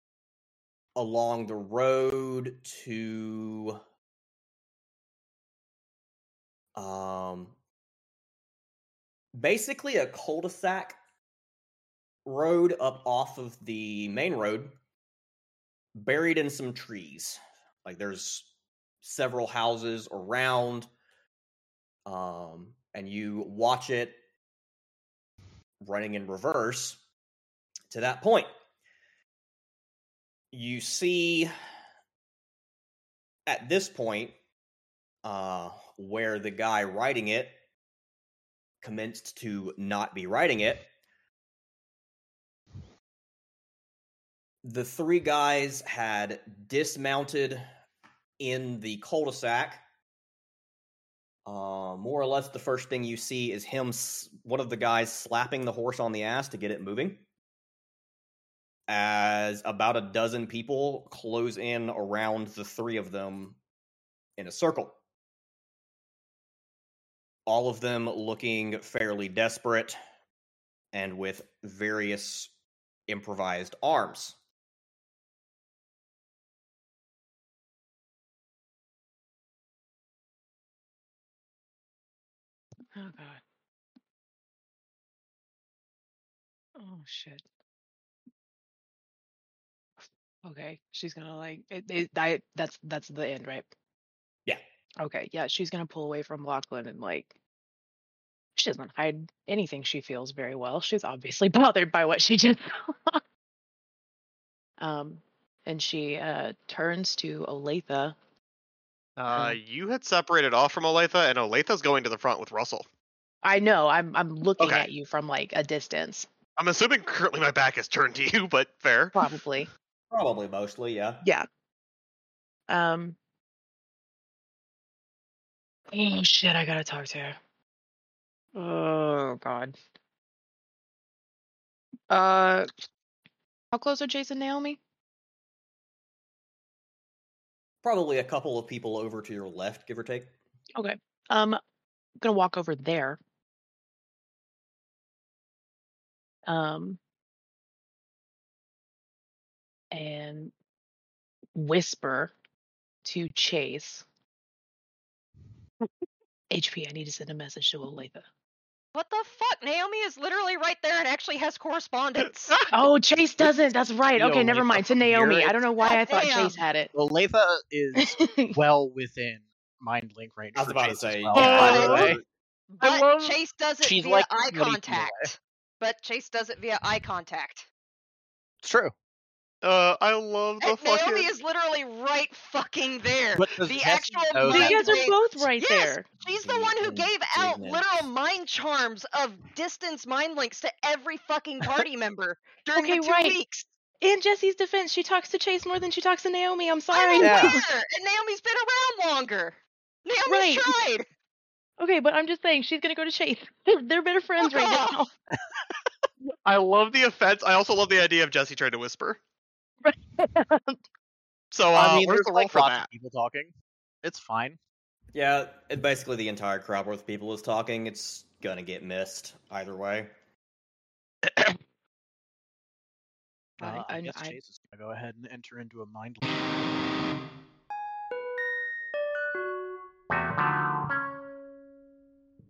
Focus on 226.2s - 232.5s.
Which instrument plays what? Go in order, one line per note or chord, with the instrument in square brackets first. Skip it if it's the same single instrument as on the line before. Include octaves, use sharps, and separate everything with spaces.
[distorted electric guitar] C3 D#3
[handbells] G#5
B4
A#6
D5
F#6
F#4
[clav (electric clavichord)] E2 C3 A3 F#4 G#5
D3 D#3 F3 F#3 A3
C#4